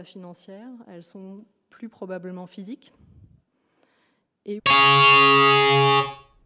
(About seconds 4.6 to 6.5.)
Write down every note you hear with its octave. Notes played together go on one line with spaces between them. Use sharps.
G#4 C#5